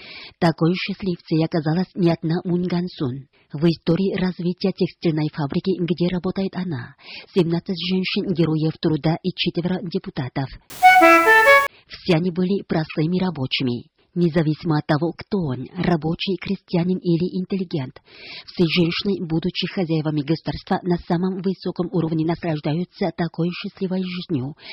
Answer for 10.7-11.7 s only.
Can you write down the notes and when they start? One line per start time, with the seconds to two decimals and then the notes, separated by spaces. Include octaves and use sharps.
10.83 F#5
11.01 E4
11.26 A4
11.46 C#5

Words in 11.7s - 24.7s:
Все они были простыми рабочими. Независимо от того, кто он, рабочий, крестьянин или интеллигент, все женщины, будучи хозяевами государства, на самом высоком уровне наслаждаются такой счастливой жизнью